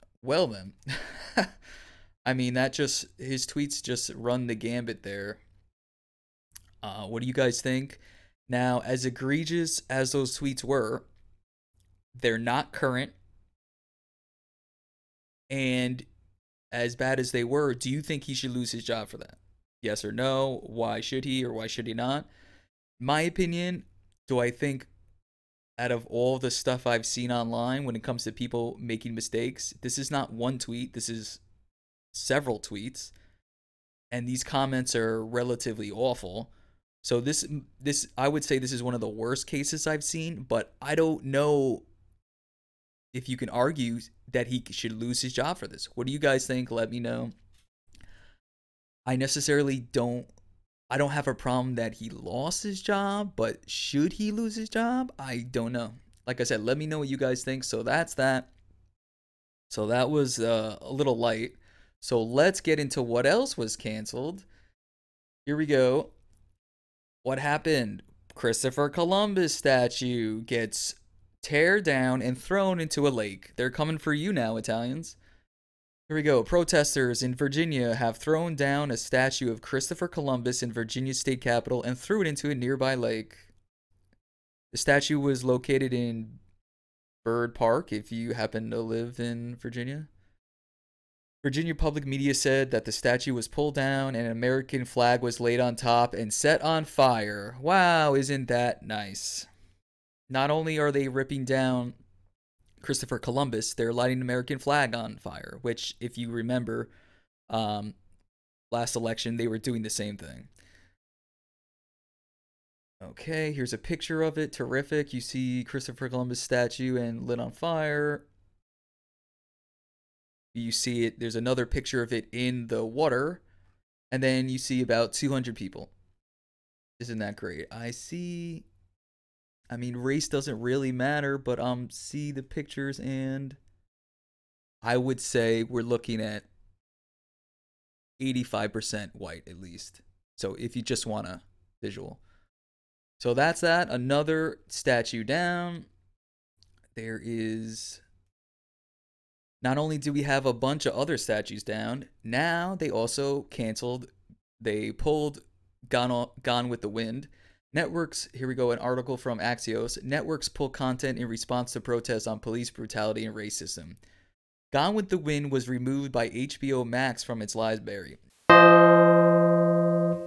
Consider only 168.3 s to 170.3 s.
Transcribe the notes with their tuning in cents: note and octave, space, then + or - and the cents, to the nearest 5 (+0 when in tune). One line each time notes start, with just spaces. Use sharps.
F3 -40 C5 +0 D#5 -5